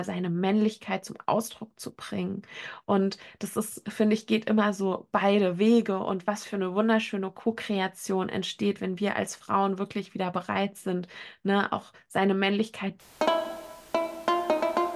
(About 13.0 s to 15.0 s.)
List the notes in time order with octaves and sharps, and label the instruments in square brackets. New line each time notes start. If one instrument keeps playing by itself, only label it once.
[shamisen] D#4
E4
E4
F4
D#4
E4
F4